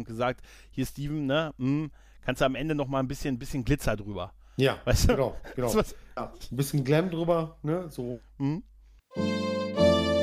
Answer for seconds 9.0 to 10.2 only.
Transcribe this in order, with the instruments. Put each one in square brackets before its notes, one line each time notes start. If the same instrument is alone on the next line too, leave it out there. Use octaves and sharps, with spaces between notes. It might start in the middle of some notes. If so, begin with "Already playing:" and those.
[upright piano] G2 F3 A3 D4 [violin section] C5
[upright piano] F2 E3 A3 [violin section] D5